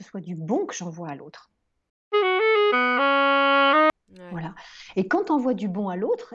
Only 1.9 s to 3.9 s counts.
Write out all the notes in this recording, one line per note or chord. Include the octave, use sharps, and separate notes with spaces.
G#4
F#4
A4
G#4
B3
C#4
D#4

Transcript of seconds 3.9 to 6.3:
Voilà. Et quand tu envoies du bon à l'autre,